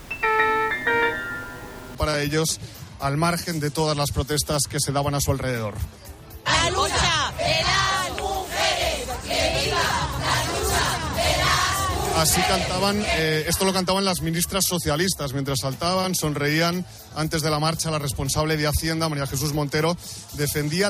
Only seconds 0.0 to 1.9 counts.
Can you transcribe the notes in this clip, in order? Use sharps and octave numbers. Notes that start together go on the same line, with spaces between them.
E7
A4 A#6 D7
A#6 D7
A6 C7
A#4 G6 A#6
F6 A6